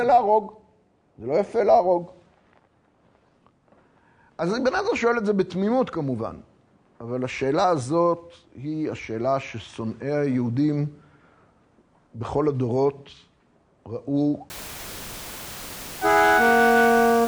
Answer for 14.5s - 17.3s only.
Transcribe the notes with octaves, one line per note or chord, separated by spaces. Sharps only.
E4 G#4 F#5
A#3